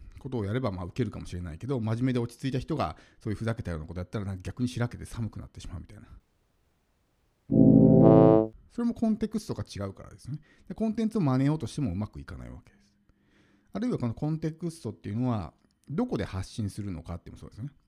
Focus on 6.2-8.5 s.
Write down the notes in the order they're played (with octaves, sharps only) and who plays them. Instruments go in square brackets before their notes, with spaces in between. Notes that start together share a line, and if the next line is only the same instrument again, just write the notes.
[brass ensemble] A1 C3
[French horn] A2